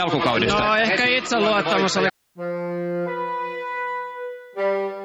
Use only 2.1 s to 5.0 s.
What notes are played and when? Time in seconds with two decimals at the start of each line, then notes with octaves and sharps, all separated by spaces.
2.38 F3
3.07 B4
4.56 G3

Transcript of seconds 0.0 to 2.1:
alkukaudesta. No ehkä itseluottamus oli